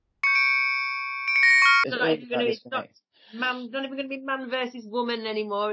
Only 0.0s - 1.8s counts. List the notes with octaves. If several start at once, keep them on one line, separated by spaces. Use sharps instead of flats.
C#6 G6 C#7
D7
C#7
D7
C#7
A#6
C#7
C#6 F6